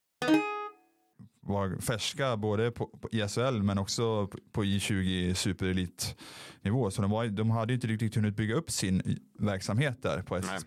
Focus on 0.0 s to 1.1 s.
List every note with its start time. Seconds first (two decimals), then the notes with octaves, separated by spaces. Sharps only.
0.22 B3
0.28 D#4
0.34 G#4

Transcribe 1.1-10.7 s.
var färska både på, på i SHL men också på, på I20 superelitnivå. Så de, var, de hade inte riktigt hunnit bygga upp sin verksamhet där på, ett,